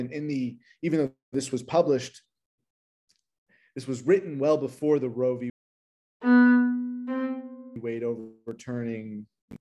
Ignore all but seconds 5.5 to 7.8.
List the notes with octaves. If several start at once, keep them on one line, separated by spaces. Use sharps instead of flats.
B3
C4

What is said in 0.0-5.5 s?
And in the even though this was published, this was written well before the Roe v.